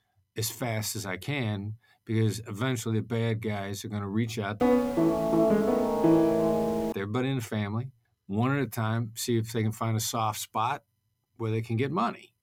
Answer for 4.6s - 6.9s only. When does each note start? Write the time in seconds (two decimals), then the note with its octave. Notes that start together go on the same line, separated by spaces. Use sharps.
4.61 B3 C#4
4.97 E3 A3
5.33 E3 A3
5.50 G#3
5.67 D#3 B3
6.04 A2 E3
6.39 G#3